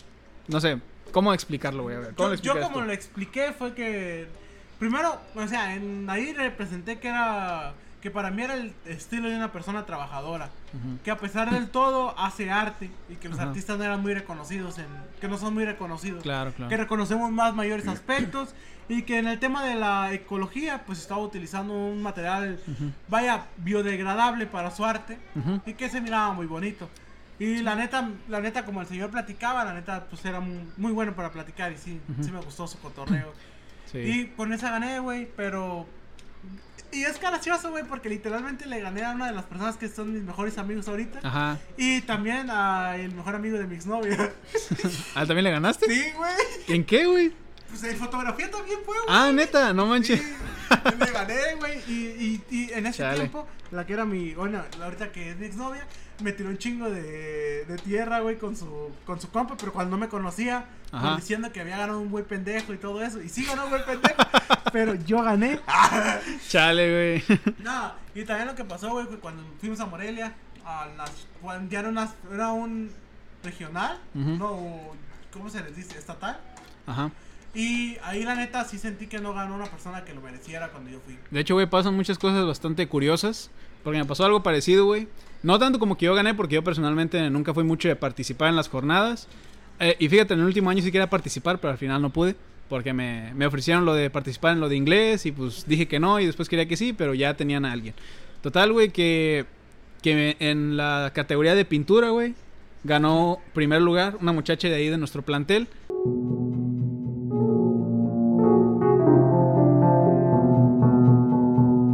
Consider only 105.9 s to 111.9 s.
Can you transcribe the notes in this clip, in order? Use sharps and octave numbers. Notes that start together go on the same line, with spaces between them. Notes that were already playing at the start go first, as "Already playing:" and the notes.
Already playing: F#4 G#4
B2
B2
B2
B2
B2
A#2 G#4
A4
F#4 G#4
F3
A#2
A#2
F3
A4
F#4 G#4
F3
C3 F#4 G#4
E4
C3 D#4 F4
F3
C3 D4 E4
F3
C3
B2
B2
B2
B2
B2
B2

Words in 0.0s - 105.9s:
No sé, ¿cómo explicarlo, güey? A ver, ¿cómo lo Yo, explicas como tú? lo expliqué fue que primero, o sea, en ahí representé que era que para mí era el estilo de una persona trabajadora, que a pesar del todo hace arte y que los artistas no eran muy reconocidos en que no son muy reconocidos. Claro, claro. Que reconocemos más mayores aspectos y que en el tema de la ecología pues estaba utilizando un material vaya biodegradable para su arte y que se miraba muy bonito. Y la neta, la neta, como el señor platicaba, la neta, pues era muy, muy bueno para platicar y sí, sí me gustó su cotorreo. Sí. Y con esa gané, güey, pero... Y es gracioso, güey, porque literalmente le gané a una de las personas que son mis mejores amigos ahorita. Ajá. Y también a el mejor amigo de mi exnovia. ¿Ah, también le ganaste? sí, güey. ¿En qué, güey? Pues en fotografía también fue, güey. Ah, neta, no manches. Sí, le gané, güey. Y, y, y en ese Chale. tiempo, la que era mi. Bueno, la ahorita que es mi exnovia, me tiró un chingo de, de tierra, güey, con su, con su compa. Pero cuando no me conocía, pues, diciendo que había ganado un buen pendejo y todo eso. Y sí ganó un buen pendejo, pero yo gané. Chale, güey. No, y también lo que pasó, güey, fue cuando fuimos a Morelia, a las, cuando ya era, era un regional, Ujú. no, ¿cómo se les dice? Estatal. Ajá. Y ahí la neta sí sentí que no ganó una persona que lo mereciera cuando yo fui. De hecho, güey, pasan muchas cosas bastante curiosas. Porque me pasó algo parecido, güey. No tanto como que yo gané, porque yo personalmente nunca fui mucho de participar en las jornadas. Eh, y fíjate, en el último año sí quería participar, pero al final no pude. Porque me, me ofrecieron lo de participar en lo de inglés y pues dije que no y después quería que sí, pero ya tenían a alguien. Total, güey, que, que me- en la categoría de pintura, güey, ganó primer lugar una muchacha de ahí de nuestro plantel,